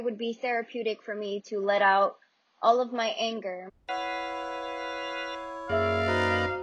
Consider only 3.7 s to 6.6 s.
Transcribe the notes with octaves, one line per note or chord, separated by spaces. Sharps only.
E4 B4 C#5 F5 F#5
F#2 A#3 G#4 D5 E5 F5 E6
D#4 F#4 B4 C5 D#5 A#5